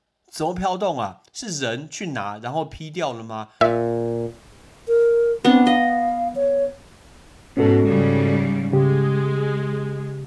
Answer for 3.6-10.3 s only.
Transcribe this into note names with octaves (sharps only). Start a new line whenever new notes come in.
A#2 E5
A#4
B3 C4 D4
D#5 F5
C#5
G#2 B2 C#4 F#4 A4
G#2 C#3 G3
C#3 G#3 G4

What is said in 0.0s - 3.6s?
怎么飘动啊？是人去拿然后劈掉了吗？